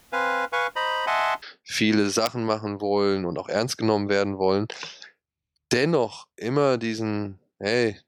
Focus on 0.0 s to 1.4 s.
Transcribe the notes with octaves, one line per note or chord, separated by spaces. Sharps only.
C4 B4 F5 G#5
B4 F5 G#5 C#6
C5 D#5 A#5 B5
D#5 E5 F#5 G#5 A5 C6